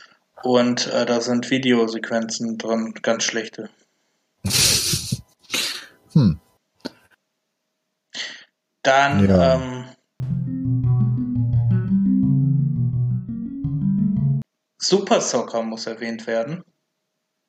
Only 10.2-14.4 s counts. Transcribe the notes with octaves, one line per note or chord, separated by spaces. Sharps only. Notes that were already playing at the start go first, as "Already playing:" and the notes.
Already playing: C3
F3
C4
B2
B2
G#3
B3
A#2
A#2
F#3
G3
C4
C#3
E3
A#3
B2
B2
F#3
A#3
C#4
D3
G3
A3
C#3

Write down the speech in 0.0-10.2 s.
und äh, da sind Videosequenzen drin, ganz schlechte. hm. Dann ja. ähm,